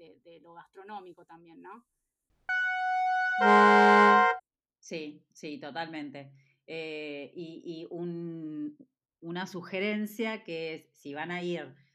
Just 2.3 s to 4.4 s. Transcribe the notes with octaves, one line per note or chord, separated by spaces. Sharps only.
F#5
G#3 A#4 C5 C6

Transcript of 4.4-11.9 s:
Sí, sí, totalmente. Eh, y, una sugerencia que es, si van a ir